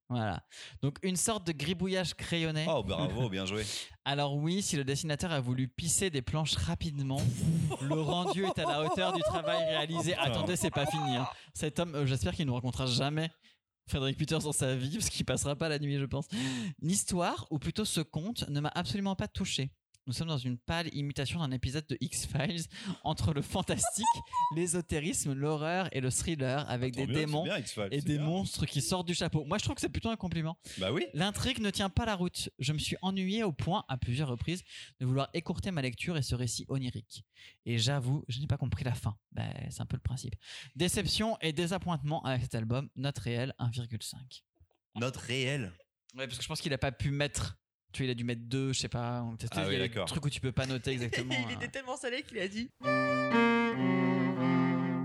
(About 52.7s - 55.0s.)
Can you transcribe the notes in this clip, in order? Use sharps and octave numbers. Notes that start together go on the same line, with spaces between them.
C3 D5
A#3
C3 F#3
C3 F3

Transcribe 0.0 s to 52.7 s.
Voilà. Donc une sorte de gribouillage crayonné. Oh, bravo, bien joué. Alors oui, si le dessinateur a voulu pisser des planches rapidement, le rendu est à la hauteur du travail réalisé. Attendez, c'est pas fini. hein. Cet homme, euh, j'espère qu'il ne nous racontera jamais Frédéric Peters dans sa vie, parce qu'il passera pas la nuit, je pense. L'histoire, ou plutôt ce conte, ne m'a absolument pas touché. Nous sommes dans une pâle imitation d'un épisode de X-Files entre le fantastique, l'ésotérisme, l'horreur et le thriller avec Tant des démons bien, et des bien. monstres qui sortent du chapeau. Moi, je trouve que c'est plutôt un compliment. Bah oui. L'intrigue ne tient pas la route. Je me suis ennuyé au point, à plusieurs reprises, de vouloir écourter ma lecture et ce récit onirique. Et j'avoue, je n'ai pas compris la fin. Ben, c'est un peu le principe. Déception et désappointement avec cet album, note réelle 1,5. Note réelle. Ouais, parce que je pense qu'il a pas pu mettre. Tu vois, il a dû mettre 2, je sais pas. Ah il y oui, a des d'accord. trucs où tu peux pas noter exactement. il hein. était tellement salé qu'il a dit.